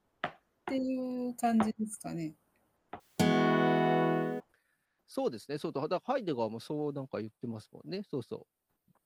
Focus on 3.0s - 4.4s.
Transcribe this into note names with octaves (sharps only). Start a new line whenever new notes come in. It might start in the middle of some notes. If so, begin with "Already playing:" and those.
E3 G#3 B3 F#4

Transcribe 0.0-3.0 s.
っていう感じですかね。